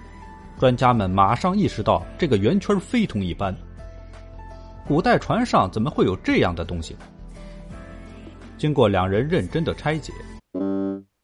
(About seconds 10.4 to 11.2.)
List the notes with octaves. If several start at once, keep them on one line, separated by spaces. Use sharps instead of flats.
F#2
G2